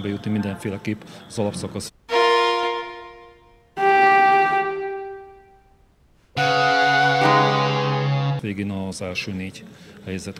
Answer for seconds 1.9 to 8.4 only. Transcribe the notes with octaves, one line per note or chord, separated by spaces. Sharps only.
F4 A#4
G4
C#3 B4 F#5
G#3 D#4 G4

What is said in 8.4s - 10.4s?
végén az első négy helyzet